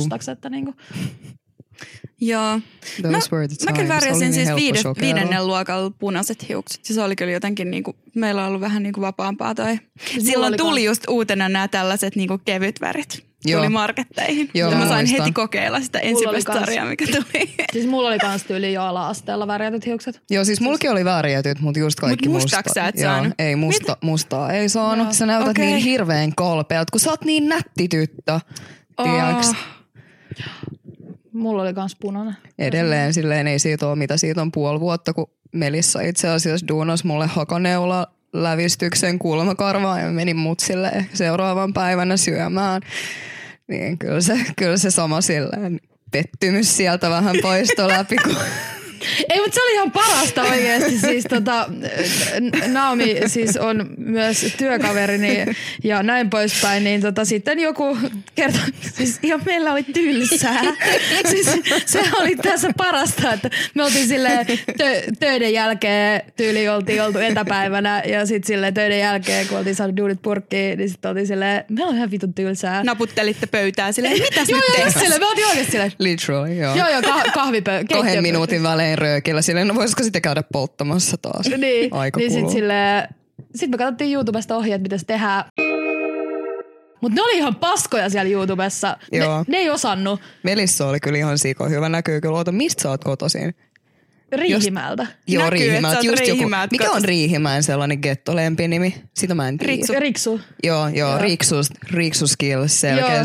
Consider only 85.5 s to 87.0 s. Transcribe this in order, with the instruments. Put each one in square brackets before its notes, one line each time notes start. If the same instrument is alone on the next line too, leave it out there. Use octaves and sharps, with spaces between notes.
[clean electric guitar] D#4 [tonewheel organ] G4 A#4 E5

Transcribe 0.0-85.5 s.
mustaksi, että niin kuin. Joo. Those Mä, were the mä kyllä värjäsin niin siis helppo viide, shokeerata. viidennen luokalla punaiset hiukset. Ja se oli kyllä jotenkin, niinku, meillä on ollut vähän niinku vapaampaa toi. Silloin tuli kans. just uutena nämä tällaiset niinku kevyt värit. Joo. Tuli marketteihin. Joo, ja mä sain muistan. heti kokeilla sitä ensimmäistä kans. sarjaa, mikä tuli. Siis mulla oli kans tyyli jo ala-asteella värjätyt hiukset. Joo, siis mulki oli vääriätyt, mutta just kaikki Mut musta. sä et Joo, saanut? ei musta, mustaa ei saanut. Joo. Sä näytät Okei. niin hirveän kalpealta, kun sä oot niin nätti tyttö. Oh. Mulla oli kans punainen. Edelleen silleen ei siitä ole, mitä siitä on puoli vuotta, kun Melissa itse asiassa duunas mulle hakaneula lävistyksen kulmakarvaan ja menin mutsille seuraavan päivänä syömään. Niin kyllä se, kyllä se sama silleen pettymys sieltä vähän poistoi läpi, kun Ei, mutta se oli ihan parasta oikeasti. Siis tota, Naomi siis on myös työkaverini ja näin poispäin. Niin tota, sitten joku kertoi, siis ihan meillä oli tylsää. Siis se oli tässä parasta, että me oltiin silleen tö- töiden jälkeen, tyyli oltiin oltu etäpäivänä ja sitten silleen töiden jälkeen, kun oltiin saanut duunit purkkiin, niin sitten oltiin silleen, meillä on ihan vitun tylsää. Naputtelitte pöytää silleen, mitäs joo, nyt joo, just tehtäis? silleen, me oltiin oikeasti silleen, literally, joo. joo, joo, kah- kahvipö, Kahden minuutin välein röökillä silleen, no voisiko sitten käydä polttamassa taas? Niin, Aika niin sit kuluu. sille, sit me katsottiin YouTubesta ohjeet, mitä se tehdään.